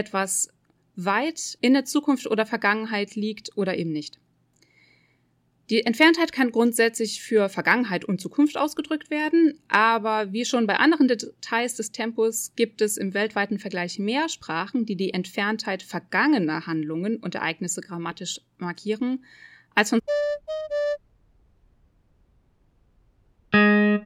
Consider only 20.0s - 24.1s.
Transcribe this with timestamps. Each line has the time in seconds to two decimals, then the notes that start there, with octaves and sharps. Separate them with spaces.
20.08 D5
20.48 D#5
20.70 D5
23.54 G#3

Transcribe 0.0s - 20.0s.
etwas weit in der Zukunft oder Vergangenheit liegt oder eben nicht. Die Entferntheit kann grundsätzlich für Vergangenheit und Zukunft ausgedrückt werden, aber wie schon bei anderen Details des Tempos gibt es im weltweiten Vergleich mehr Sprachen, die die Entferntheit vergangener Handlungen und Ereignisse grammatisch markieren, als von